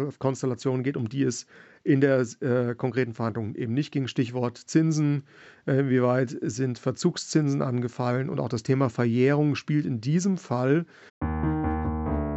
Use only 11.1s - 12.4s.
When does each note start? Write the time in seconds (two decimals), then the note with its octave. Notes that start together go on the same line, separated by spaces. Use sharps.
11.21 D#2
11.43 D#3
11.64 D#2
11.85 D#2
12.06 D2